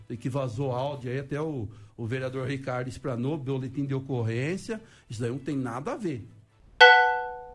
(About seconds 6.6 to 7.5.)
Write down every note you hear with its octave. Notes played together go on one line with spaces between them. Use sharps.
B4 F#5 A5 F#6 B6 G7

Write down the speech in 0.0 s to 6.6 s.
que vazou áudio aí até o, o vereador Ricardo Espranou, boletim de ocorrência. Isso daí não tem nada a ver.